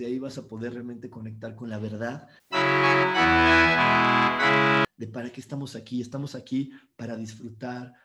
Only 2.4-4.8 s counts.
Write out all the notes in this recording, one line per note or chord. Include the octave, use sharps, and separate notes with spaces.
C#3 F#3 E4 B5 E6
G#5 C#6
E2 E3 B3 E4 F#5 B5
E5 G#5
B2 G#3 E4
C#3 G#3 E4 F#5 B5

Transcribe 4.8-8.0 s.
de para qué estamos aquí. Estamos aquí para disfrutar,